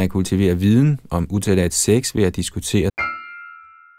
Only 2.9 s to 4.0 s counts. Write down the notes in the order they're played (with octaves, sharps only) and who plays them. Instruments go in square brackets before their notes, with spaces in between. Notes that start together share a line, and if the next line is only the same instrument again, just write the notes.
[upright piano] E6 F6 C7 D7